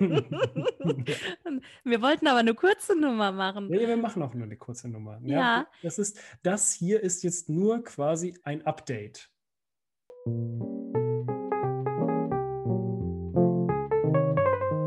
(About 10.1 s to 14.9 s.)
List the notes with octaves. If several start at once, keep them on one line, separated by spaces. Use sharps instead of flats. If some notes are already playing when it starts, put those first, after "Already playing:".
Already playing: B4
A#2
G3 A#3 C#4
B2 A4
G3 C4 G#4
G#4
C3 G4
G#4
E3 G3 A#3 C#4
G#4
C2 G4
A#2 F#3
F2
C3 F3 A3
C#2 G#4
A4
C3 D#3
C#5
G2 C#5
C5
B4
C5
D#3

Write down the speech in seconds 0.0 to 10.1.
wir wollten aber eine kurze Nummer machen. Nee, wir machen auch nur eine kurze Nummer. Ja. ja. Das, ist, das hier ist jetzt nur quasi ein Update.